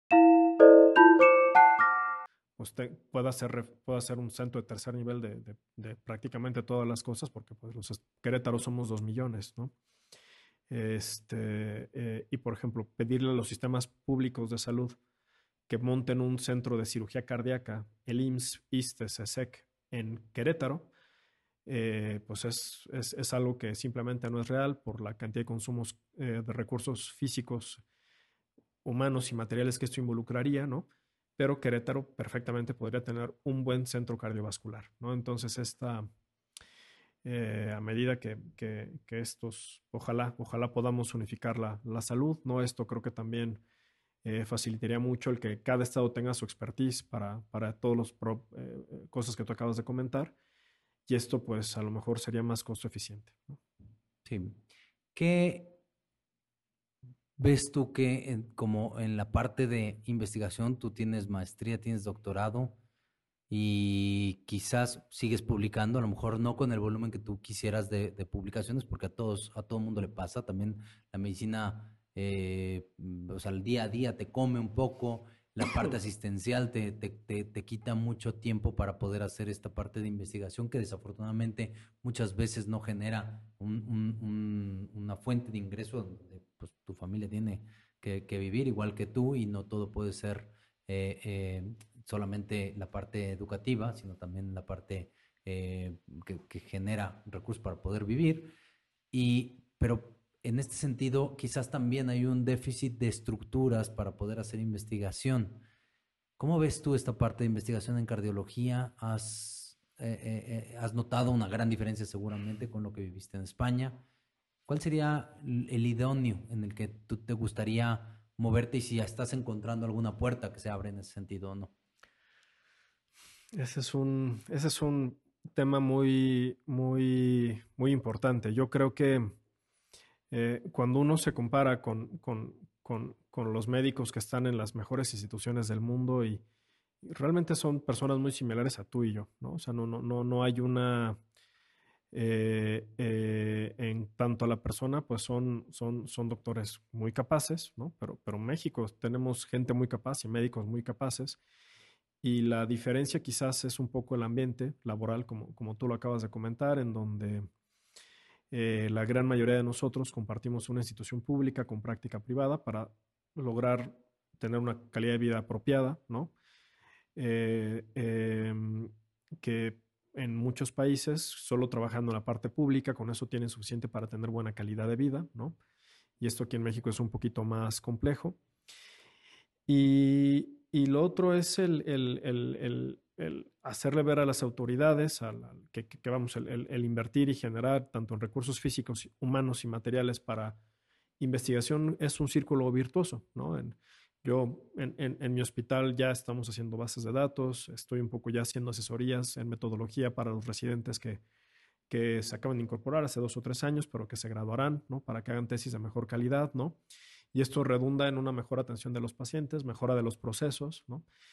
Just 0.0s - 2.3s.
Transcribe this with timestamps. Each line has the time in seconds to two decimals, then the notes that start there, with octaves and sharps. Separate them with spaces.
0.11 E4 F5 E7
0.60 E4 A4 C5 D5 D#5
0.96 E4 F4 A5 B5 G6 F7
1.19 C5 D6 C#7 E7
1.55 F#5 A5 F#6 C7
1.79 D6 F6 A#6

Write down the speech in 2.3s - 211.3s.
usted pueda hacer, pueda hacer un centro de tercer nivel de, de, prácticamente todas las cosas, porque pues, Querétaro somos dos millones, ¿no? Este, eh, y por ejemplo, pedirle a los sistemas públicos de salud que monten un centro de cirugía cardíaca, el IMSS, ISTES, ESEC, en Querétaro, eh, pues es, es, es, algo que simplemente no es real por la cantidad de consumos eh, de recursos físicos, humanos y materiales que esto involucraría, ¿no? Pero Querétaro perfectamente podría tener un buen centro cardiovascular, ¿no? Entonces, esta, eh, a medida que, estos, ojalá, ojalá podamos unificar la, salud, ¿no? Esto creo que también eh, facilitaría mucho el que cada estado tenga su expertise para, para todas las eh, cosas que tú acabas de comentar, y esto, pues, a lo mejor sería más costo eficiente. Sí. ¿Qué ¿Ves tú que como en la parte de investigación tú tienes maestría, tienes doctorado? y quizás sigues publicando, a lo mejor no con el volumen que tú quisieras de, publicaciones, porque a todos, a todo mundo le pasa. También la medicina, eh, o sea, el día a día te come un poco, la parte asistencial te, te, quita mucho tiempo para poder hacer esta parte de investigación que desafortunadamente muchas veces no genera una fuente de ingreso donde pues, tu familia tiene que, vivir igual que tú y no todo puede ser eh, eh, solamente la parte educativa, sino también la parte eh, que, genera recursos para poder vivir. Y, pero en este sentido, quizás también hay un déficit de estructuras para poder hacer investigación. ¿Cómo ves tú esta parte de investigación en cardiología? ¿Has, has notado una gran diferencia seguramente con lo que viviste en España? ¿Cuál sería el idóneo en el que tú te gustaría moverte y si ya estás encontrando alguna puerta que se abre en ese sentido o no. Ese es un, ese es un tema muy, muy, muy importante. Yo creo que eh, cuando uno se compara con, con, con, con, los médicos que están en las mejores instituciones del mundo y, realmente son personas muy similares a tú y yo, ¿no? O sea, no, no, no, no hay una eh, eh, en tanto a la persona, pues son, son, son doctores muy capaces, ¿no? Pero, pero en México tenemos gente muy capaz y médicos muy capaces. Y la diferencia quizás es un poco el ambiente laboral, como, como tú lo acabas de comentar, en donde eh, la gran mayoría de nosotros compartimos una institución pública con práctica privada para lograr tener una calidad de vida apropiada, ¿no? Em, que en muchos países solo trabajando en la parte pública, con eso tienen suficiente para tener buena calidad de vida, ¿no? Y esto aquí en México es un poquito más complejo. Y, lo otro es el, hacerle ver a las autoridades que, vamos, el, invertir y generar tanto en recursos físicos, humanos y materiales para investigación es un círculo virtuoso, ¿no? Yo en, mi hospital ya estamos haciendo bases de datos, estoy un poco ya haciendo asesorías en metodología para los residentes que, que se acaban de incorporar hace dos o tres años, pero que se graduarán, ¿no? Para que hagan tesis de mejor calidad, ¿no? Y esto redunda en una mejor atención de los pacientes, mejora de los procesos, ¿no?